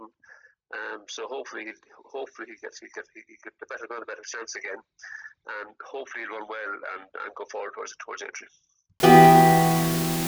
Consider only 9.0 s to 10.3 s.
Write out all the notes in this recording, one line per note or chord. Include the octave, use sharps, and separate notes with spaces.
E3 B3 F#4 G4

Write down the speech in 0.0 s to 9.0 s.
him. Um, so hopefully, hopefully he gets he gets he gets the better gun, a better chance again, and hopefully he'll run well and, and go forward towards towards Aintree.